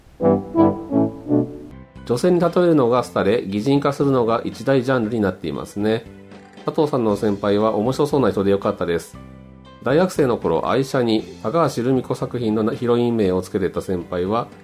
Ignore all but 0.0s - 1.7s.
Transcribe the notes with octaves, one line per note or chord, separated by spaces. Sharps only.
G2 E3 G3 B3
G2 D3 G3 B3 E4
A2 E3 A3 C#4
B2 A3 D4